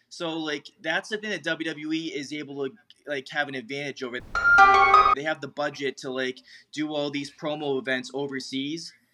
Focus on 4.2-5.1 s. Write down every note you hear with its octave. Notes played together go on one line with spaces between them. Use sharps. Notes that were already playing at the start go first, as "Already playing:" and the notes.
F6
G4
C#6
D#6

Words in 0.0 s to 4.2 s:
So like that's the thing that WWE is able to like have an advantage over.